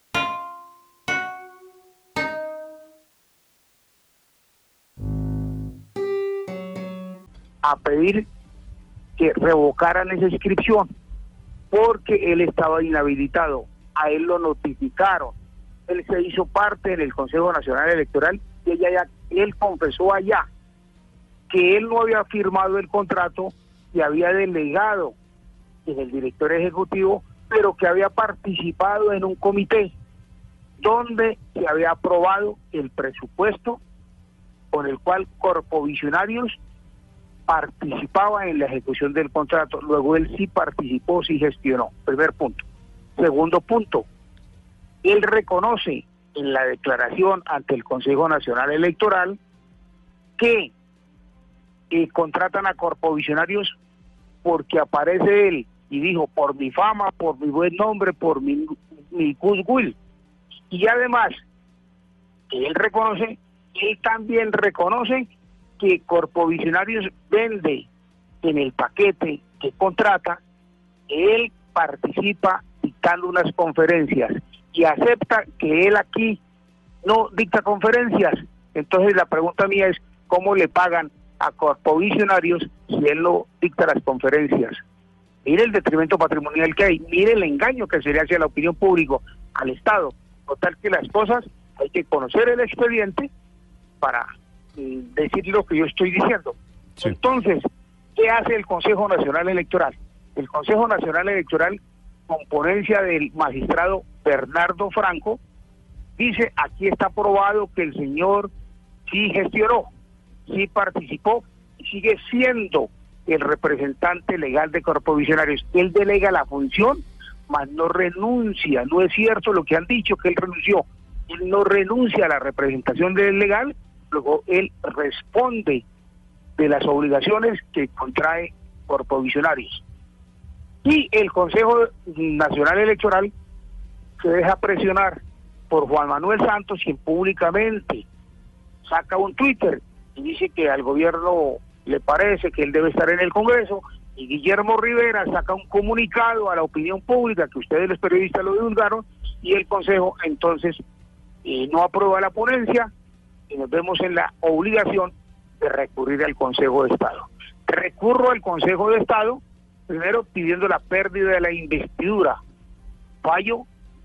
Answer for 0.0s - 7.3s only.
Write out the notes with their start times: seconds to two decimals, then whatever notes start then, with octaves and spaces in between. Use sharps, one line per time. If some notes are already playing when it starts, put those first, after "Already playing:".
0.14 F4
1.08 F#4
2.16 D#4
4.99 G#1
5.96 G4
6.48 F#3
6.76 F#3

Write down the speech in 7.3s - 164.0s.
a pedir que revocaran esa inscripción porque él estaba inhabilitado. A él lo notificaron. Él se hizo parte en el Consejo Nacional Electoral y ella él confesó allá que él no había firmado el contrato y había delegado en el director ejecutivo, pero que había participado en un comité donde se había aprobado el presupuesto con el cual Corpovisionarios participaba en la ejecución del contrato. Luego él sí participó, sí gestionó. Primer punto. Segundo punto, él reconoce en la declaración ante el Consejo Nacional Electoral que eh, contratan a corpovisionarios porque aparece él y dijo por mi fama, por mi buen nombre, por mi, mi goodwill. Y además, él reconoce, él también reconoce que Corpovisionarios vende en el paquete que contrata, él participa dictando unas conferencias y acepta que él aquí no dicta conferencias. Entonces la pregunta mía es, ¿cómo le pagan a Corpovisionarios si él no dicta las conferencias? Mire el detrimento patrimonial que hay, mire el engaño que se le hace a la opinión pública, al Estado. Total que las cosas hay que conocer el expediente para eh, decir lo que yo estoy diciendo. Entonces, ¿qué hace el Consejo Nacional Electoral? El Consejo Nacional Electoral, con ponencia del magistrado Bernardo Franco, dice, aquí está probado que el señor sí gestionó, sí participó y sigue siendo el representante legal de Corpovisionarios. Él delega la función, mas no renuncia. No es cierto lo que han dicho, que él renunció. Él no renuncia a la representación del legal, luego él responde de las obligaciones que contrae por provisionarios. Y el Consejo Nacional Electoral se deja presionar por Juan Manuel Santos, quien públicamente saca un Twitter y dice que al gobierno le parece que él debe estar en el Congreso, y Guillermo Rivera saca un comunicado a la opinión pública que ustedes los periodistas lo divulgaron, y el Consejo entonces eh, no aprueba la ponencia y nos vemos en la obligación de recurrir al Consejo de Estado. Recurro al Consejo de Estado, primero pidiendo la pérdida de la investidura, fallo